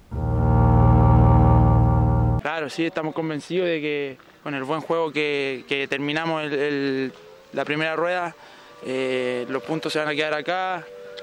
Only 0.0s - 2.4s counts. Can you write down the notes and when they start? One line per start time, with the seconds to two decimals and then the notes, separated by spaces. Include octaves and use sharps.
0.14 A#1 D#2